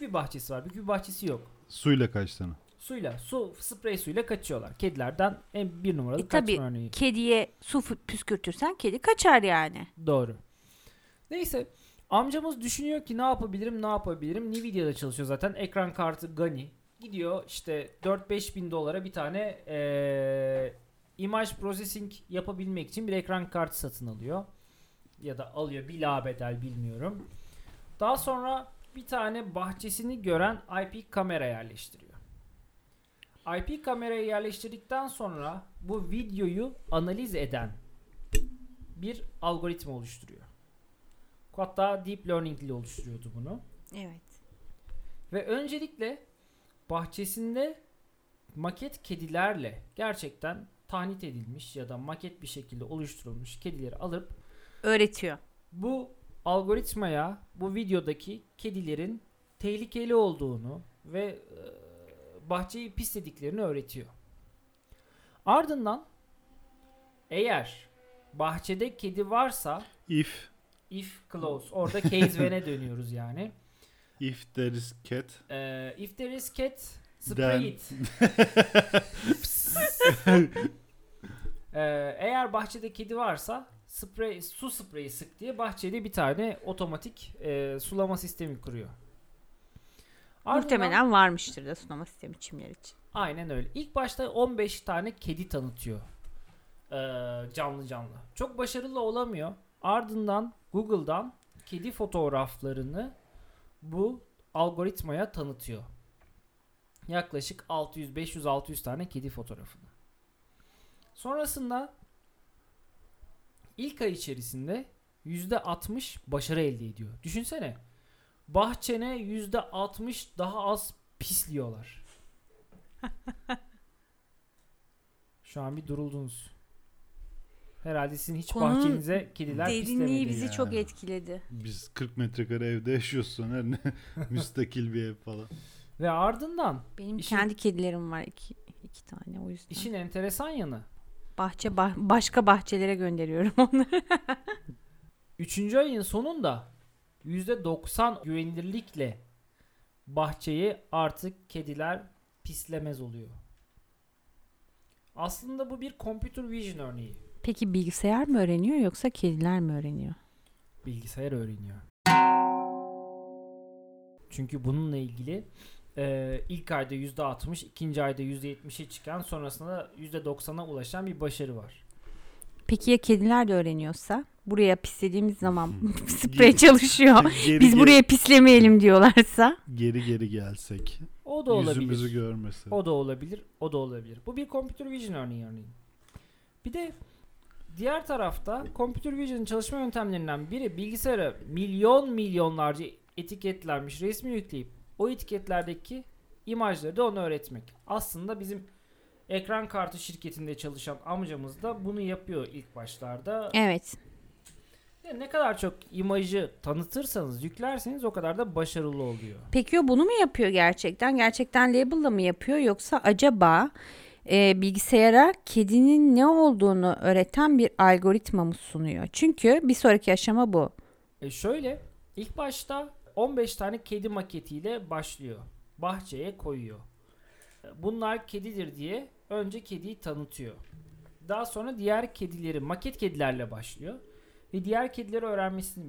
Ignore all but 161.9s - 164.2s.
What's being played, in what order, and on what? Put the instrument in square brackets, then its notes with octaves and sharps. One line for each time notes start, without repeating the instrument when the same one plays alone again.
[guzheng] F#3 C4